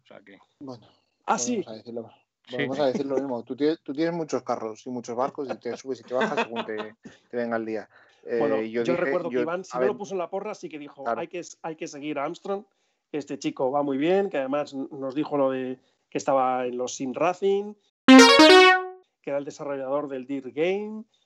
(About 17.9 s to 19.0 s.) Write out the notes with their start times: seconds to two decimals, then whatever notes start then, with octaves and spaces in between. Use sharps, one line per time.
18.08 C4
18.18 A#4
18.29 C#5
18.39 D#4
18.49 F#4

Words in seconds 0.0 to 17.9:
O sea que. Bueno, Ah, sí. Vamos a decirlo, Sí. vamos a decir lo mismo. Tú tienes, tú tienes muchos carros y muchos barcos y te subes y te bajas según te, te venga el día. Eh, Bueno, yo, dije- recuerdo que yo- Iván, si no ver, lo puso en la porra, sí que dijo, Claro. hay, que, hay que seguir a Armstrong, este chico va muy bien, que además nos dijo lo de que estaba en los Sim Racing,